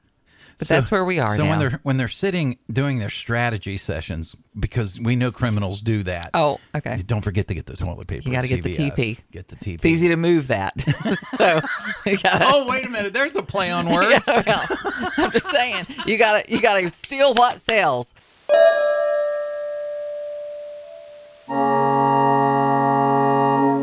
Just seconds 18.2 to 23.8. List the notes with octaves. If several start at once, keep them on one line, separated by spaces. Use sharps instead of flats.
D5 E5
C#3 A#3 C#4 A#5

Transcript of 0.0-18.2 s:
But that's where we are So now. when they're when they're sitting doing their strategy sessions, because we know criminals do that. Oh, okay. Don't forget to get the toilet paper. You got to get the TP. Get the TP. It's easy to move that. so gotta, Oh wait a minute! There's a play on words. Yeah, well, I'm just saying you gotta you gotta steal what sells.